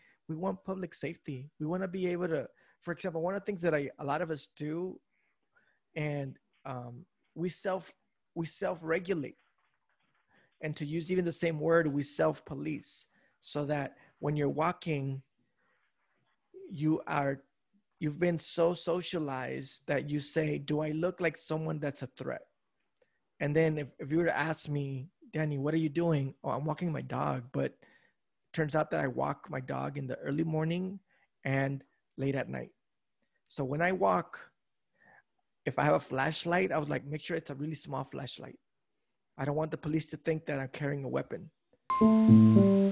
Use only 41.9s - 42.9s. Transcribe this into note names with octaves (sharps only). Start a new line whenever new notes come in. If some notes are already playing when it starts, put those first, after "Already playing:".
Already playing: C6
A3
A2
G3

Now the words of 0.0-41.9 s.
we want public safety we want to be able to for example one of the things that I, a lot of us do and um, we self we self regulate and to use even the same word we self police so that when you're walking, you are you've been so socialized that you say, Do I look like someone that's a threat? And then if, if you were to ask me, Danny, what are you doing? Oh, I'm walking my dog, but turns out that I walk my dog in the early morning and late at night. So when I walk, if I have a flashlight, I would like make sure it's a really small flashlight. I don't want the police to think that I'm carrying a weapon.